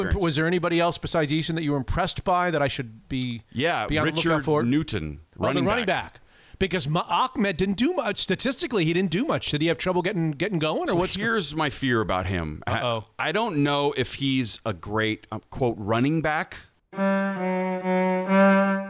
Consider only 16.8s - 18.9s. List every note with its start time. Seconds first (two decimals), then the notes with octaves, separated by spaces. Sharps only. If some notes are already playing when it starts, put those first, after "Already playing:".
16.95 G3
17.39 F#3
17.83 F#3
18.28 G3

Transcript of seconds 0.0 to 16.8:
Imp- was there anybody else besides Eason that you were impressed by that I should be? yeah, be on the lookout Richard for? Newton, Oh, the running, running back. Because Ma- Ahmed didn't do much. Statistically, he didn't do much. Did he have trouble getting getting going, or So what's? here's my fear about him. I- Uh-oh. I, don't know if he's a great um, quote running back.